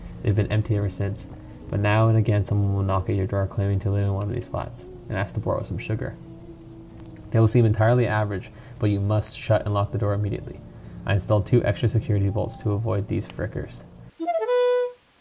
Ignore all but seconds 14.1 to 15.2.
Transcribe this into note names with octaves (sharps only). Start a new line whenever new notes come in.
E4
F5
E5
A4
B4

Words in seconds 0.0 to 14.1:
They've been empty ever since. But now and again, someone will knock at your door claiming to live in one of these flats and ask to borrow some sugar. They will seem entirely average, but you must shut and lock the door immediately. I installed two extra security bolts to avoid these frickers.